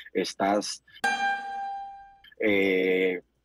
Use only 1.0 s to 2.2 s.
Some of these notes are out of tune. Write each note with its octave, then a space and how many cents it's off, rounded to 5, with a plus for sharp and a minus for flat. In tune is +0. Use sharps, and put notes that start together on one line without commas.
G5 +20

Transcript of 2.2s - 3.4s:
eh,